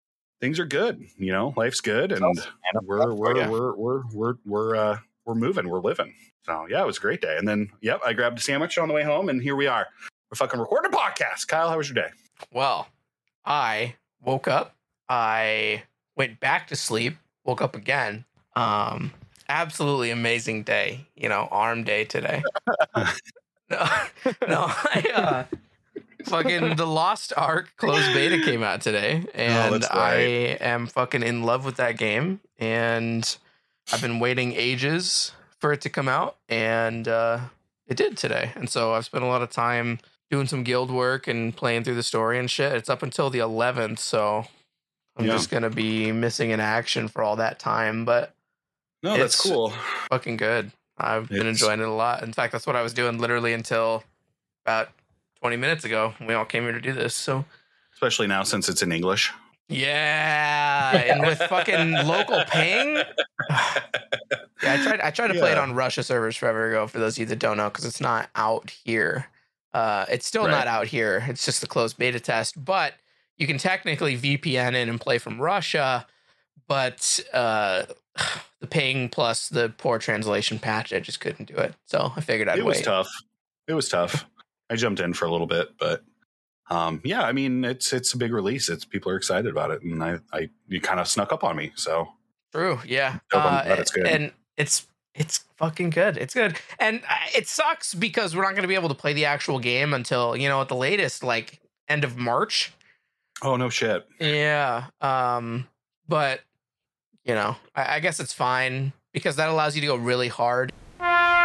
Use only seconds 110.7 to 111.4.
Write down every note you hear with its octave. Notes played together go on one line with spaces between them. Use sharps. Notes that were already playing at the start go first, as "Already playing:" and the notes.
F4